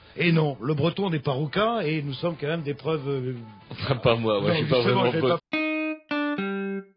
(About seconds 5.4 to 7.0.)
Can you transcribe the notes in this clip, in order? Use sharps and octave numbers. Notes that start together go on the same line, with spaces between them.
D#4
D4
G3